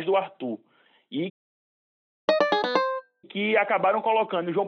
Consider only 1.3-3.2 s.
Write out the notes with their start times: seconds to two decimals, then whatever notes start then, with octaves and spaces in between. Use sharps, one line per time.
2.29 D#5
2.40 D5
2.52 G#4
2.64 B3
2.75 C5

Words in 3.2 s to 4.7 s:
que acabaram colocando João